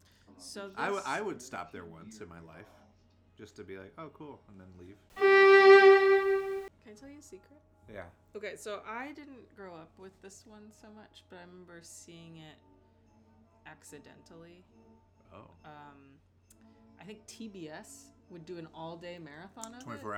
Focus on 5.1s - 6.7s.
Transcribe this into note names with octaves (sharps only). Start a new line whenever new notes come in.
G4